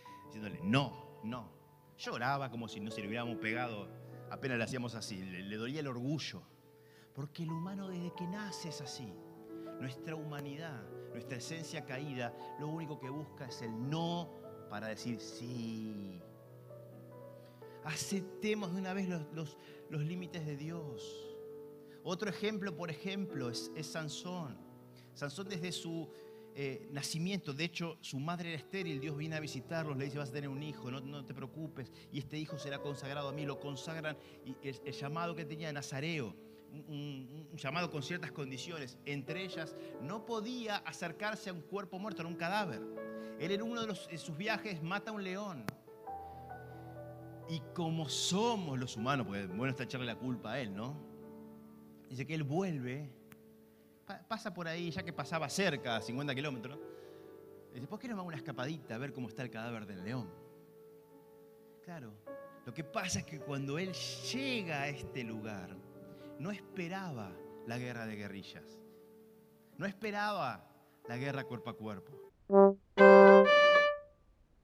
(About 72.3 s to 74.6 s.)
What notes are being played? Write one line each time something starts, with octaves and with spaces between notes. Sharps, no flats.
G3
G3 C5
D5